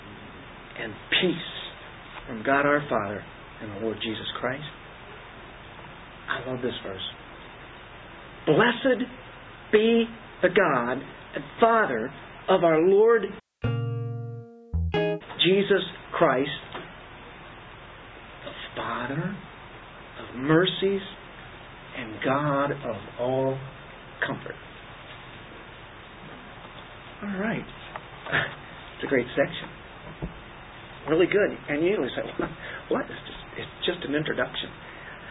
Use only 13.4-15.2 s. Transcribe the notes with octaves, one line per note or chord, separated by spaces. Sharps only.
A#2 C#3 A#3
E2
E3 D#4 G#4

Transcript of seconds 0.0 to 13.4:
and peace from God our Father and the Lord Jesus Christ. I love this verse. Blessed be the God and Father of our Lord